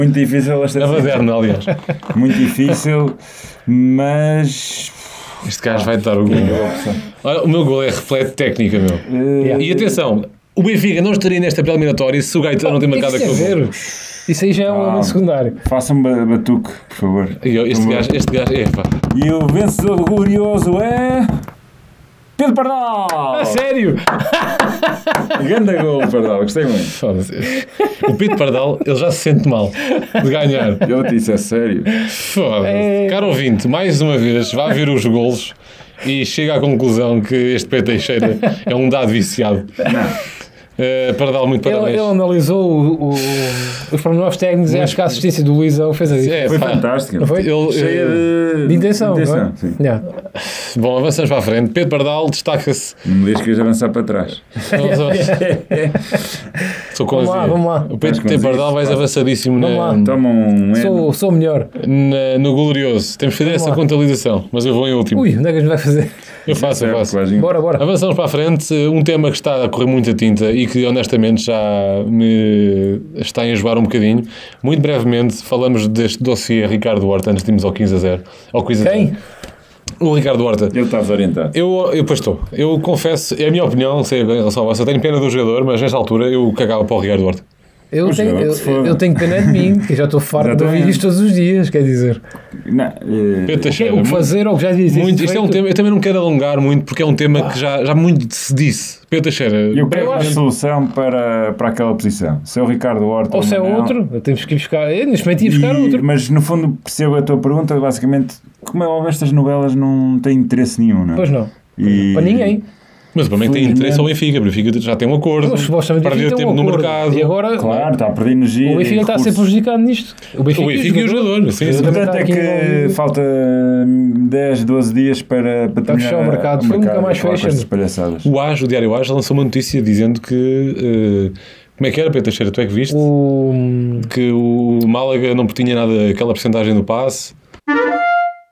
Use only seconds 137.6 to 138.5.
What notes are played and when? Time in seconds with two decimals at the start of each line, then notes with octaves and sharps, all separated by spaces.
137.68 D4
137.74 A#4
137.79 B4
137.85 D4
137.91 F5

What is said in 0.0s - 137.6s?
Muito difícil esta A baderna, aliás. Muito difícil, mas. Este gajo vai dar o gol. Olha, o meu gol é reflete técnica, meu. Eh, E atenção, o Benfica não estaria nesta pré-eliminatória se o Gaetano não tem marcado Isso é aquele gol. Isso aí já é um Ah. secundário. Faça-me ba- batuque, por favor. E eu- Este gajo, este gajo, é pá. E o vencedor glorioso é. Pedro Pardal! A sério? Grande gol, Pardal, gostei muito. Foda-se. O Pedro Pardal, ele já se sente mal de ganhar. Eu disse, é sério. Foda-se. É. Caro ouvinte, mais uma vez, vá ver os golos e chega à conclusão que este Pedro Teixeira é um dado viciado. Não. Uh, Pardal, muito Ele, parabéns. ele analisou o, o, os pormenores técnicos e acho que a assistência do Luizão fez a É. Foi fantástica. Não foi? Ele, Cheia eh, de, De intenção, de é? sim. Yeah. Bom, avançamos para a frente. Pedro Pardal destaca-se. Não me deixes que queres avançar para trás. Sou com Vamos lá, vamos lá. O Pedro Pardal isso, vais avançadíssimo Vamos na, lá. Toma um Sou, sou melhor. na- no glorioso. Temos que fazer Vamos essa lá. contabilização, mas eu vou em último. Ui, onde é que a gente vai fazer? Eu faço, eu faço. Bora, bora. Avançamos para a frente, um tema que está a correr muita tinta e que honestamente já me está a enjoar um bocadinho. Muito brevemente falamos deste dossiê Ricardo Horta antes de irmos ao 15 a 0. Ao 15 a 0. Quem? O Ricardo Horta. Ele está desorientado. Eu, eu, pois estou. Eu confesso, é a minha opinião, não sei em relação a vossa, tenho pena do jogador, mas nesta altura eu cagava para o Ricardo Horta. Eu tenho, é, eu, que eu tenho pena de mim, que eu já estou farto de ouvir isto todos os dias, quer dizer. Não, eh, O que, Teixeira, o que fazer ou o que já disse. Muito, isto é um tema, eu também não quero alongar muito porque é um tema que já, já muito se disse. Pedro Teixeira, eu quero Eu uma acho- solução para, para aquela posição. Se é o Ricardo Horta Ou se é outro, temos que ir buscar. Eu, neste momento ia buscar E- outro. Mas no fundo percebo a tua pergunta, basicamente, como é óbvio, estas novelas não têm interesse nenhum, não é? Pois não. E- Para ninguém. Mas o Flamengo tem interesse ao Benfica, o Benfica já tem um acordo, perdeu tempo um no mercado. E agora Claro, está a perder energia. o Benfica está a ser prejudicado nisto. O Benfica, O Benfica e o jogador, sim, sim. O Também importante é que falta hum, 10, 12 dias para, para terminar fechar o mercado. o Foi nunca mais acabar com fecha. estas palhaçadas. O AJ, o Diário AJ, lançou uma notícia dizendo que. eh, como é que era, Pedro Teixeira? Tu é que viste? O... Que o Málaga não tinha nada, aquela porcentagem do passe.